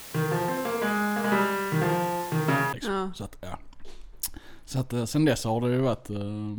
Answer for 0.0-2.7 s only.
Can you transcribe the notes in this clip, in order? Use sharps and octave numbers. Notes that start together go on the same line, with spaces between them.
D#3
F3
C4
A#3
G#3
A#3
G#3
G3
D#3
F3
D#3
C#3